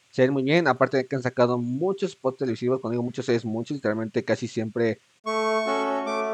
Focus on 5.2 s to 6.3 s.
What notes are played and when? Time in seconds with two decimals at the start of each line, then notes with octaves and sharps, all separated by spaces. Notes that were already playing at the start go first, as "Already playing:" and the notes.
5.26 A3 C#6
5.66 C#4 F#4 A4
6.06 A3 D6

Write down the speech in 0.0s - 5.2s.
se ven muy bien. Aparte de que han sacado muchos spots televisivos, cuando digo muchos es muchos, literalmente casi siempre